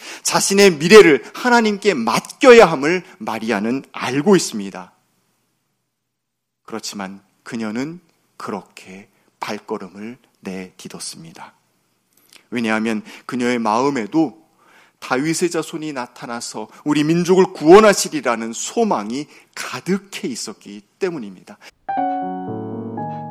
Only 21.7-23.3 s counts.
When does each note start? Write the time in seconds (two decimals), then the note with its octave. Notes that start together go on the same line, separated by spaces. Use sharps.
21.89 G5
21.97 C#4 F#5
22.22 F#3
22.48 A2
22.72 A#3
22.97 D#3 G#5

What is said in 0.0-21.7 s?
자신의 미래를 하나님께 맡겨야 함을 마리아는 알고 있습니다. 그렇지만 그녀는 그렇게 발걸음을 내딛었습니다. 왜냐하면 그녀의 마음에도 다윗의 자손이 나타나서 우리 민족을 구원하시리라는 소망이 가득해 있었기 때문입니다.